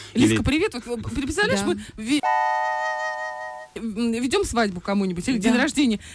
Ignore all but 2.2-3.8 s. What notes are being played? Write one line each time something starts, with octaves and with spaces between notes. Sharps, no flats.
D#5 F#5 A5 B5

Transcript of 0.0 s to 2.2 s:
Или- Лизка, привет. Вот, представляешь, Да. мы